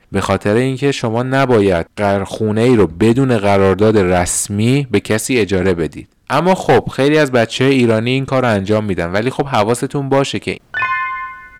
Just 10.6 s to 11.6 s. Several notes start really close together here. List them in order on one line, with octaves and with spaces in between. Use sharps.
F#6 A6 D#7 C6 C7